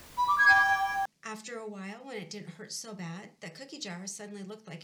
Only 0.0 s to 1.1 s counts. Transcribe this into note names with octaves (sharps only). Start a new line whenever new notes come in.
B5
D6
G#6
G5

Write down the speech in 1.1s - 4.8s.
After a while, when it didn't hurt so bad, that cookie jar suddenly looked like